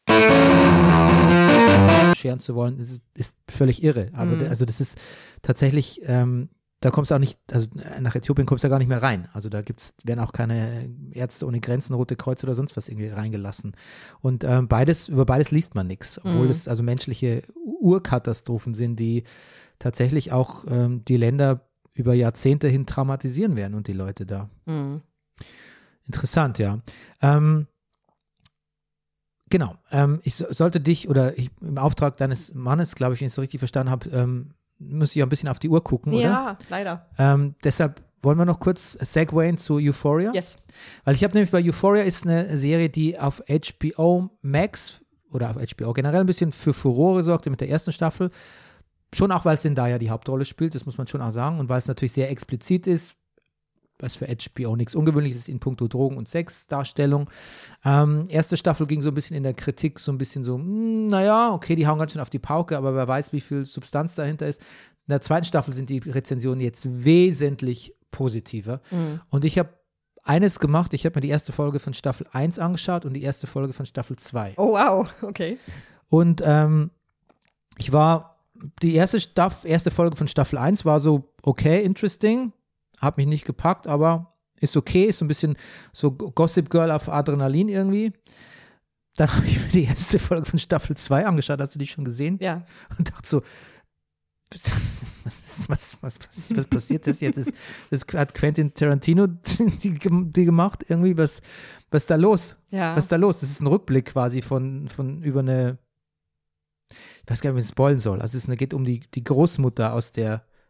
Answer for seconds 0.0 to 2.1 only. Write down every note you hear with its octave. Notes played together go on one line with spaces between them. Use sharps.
A3 E4
E2 C#4
F3
E2
E2
F3
F3
A#3 D4
G2 D4
F3 E4